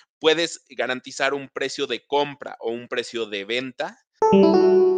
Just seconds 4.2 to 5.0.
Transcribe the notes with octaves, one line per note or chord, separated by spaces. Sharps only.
A4
G3
E4
F#4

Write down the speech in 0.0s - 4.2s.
puedes garantizar un precio de compra o un precio de venta